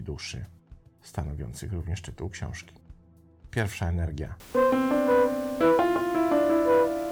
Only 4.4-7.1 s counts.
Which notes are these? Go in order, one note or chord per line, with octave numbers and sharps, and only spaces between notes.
B3 C5
C4
D4
B4
E4 B4
F4
F4
E4
D4
E4
B4